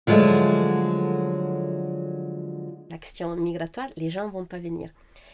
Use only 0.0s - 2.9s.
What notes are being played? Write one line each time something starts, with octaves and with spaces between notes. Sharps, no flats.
D3 F3 F#3 G#3 A3